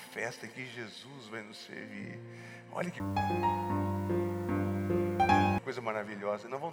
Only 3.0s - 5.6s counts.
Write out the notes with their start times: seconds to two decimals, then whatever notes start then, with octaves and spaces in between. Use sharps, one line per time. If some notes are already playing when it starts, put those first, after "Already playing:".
Already playing: G2
3.16 G#5
3.30 F3
3.43 A#5
3.70 G2
4.09 F3
4.49 G2
4.90 F3
5.20 G5
5.29 G2 G#5